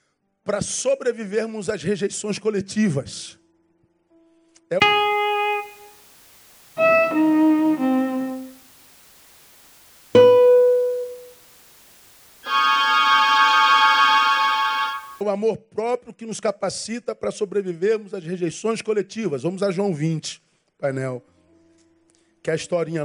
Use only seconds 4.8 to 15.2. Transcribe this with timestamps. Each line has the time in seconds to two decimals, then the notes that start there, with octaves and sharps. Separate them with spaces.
4.82 G#4
6.78 E5
7.14 D#4
7.80 C4
10.15 B4
12.47 A5 C#6 D#6 F6 G6 G#6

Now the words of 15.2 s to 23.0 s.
o amor próprio que nos capacita para sobrevivermos às rejeições coletivas. Vamos a João 20, painel. Que a historinha